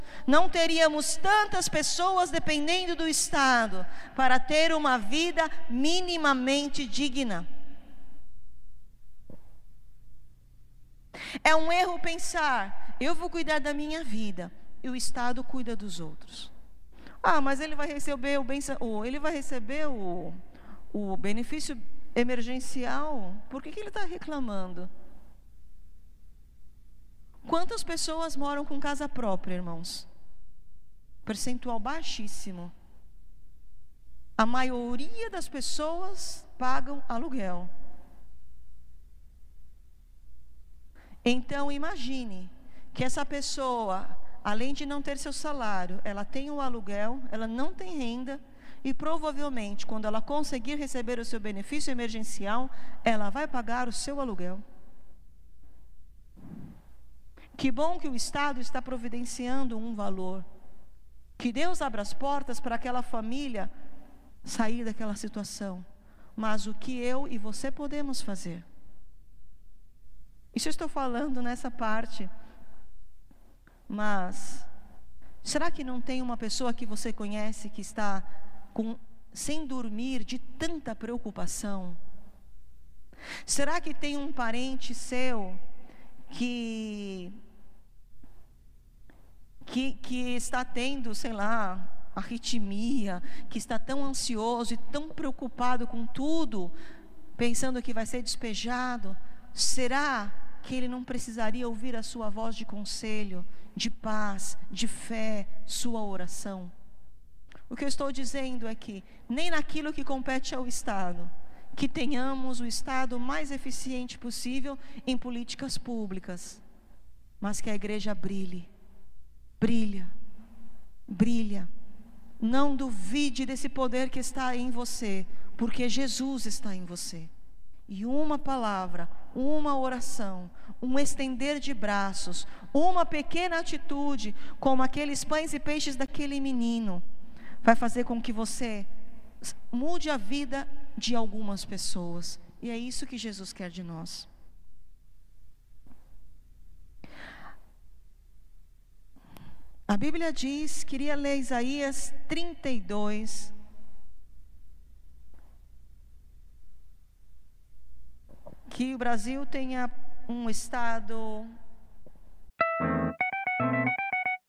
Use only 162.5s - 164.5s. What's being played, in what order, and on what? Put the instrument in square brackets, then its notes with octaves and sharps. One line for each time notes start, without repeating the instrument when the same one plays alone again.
[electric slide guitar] E5
E2 D#3 F#3 A3 C4
F#5
G5
F#5
B2 A3 C4 E5
E5
F#5
G5
F#5
F#5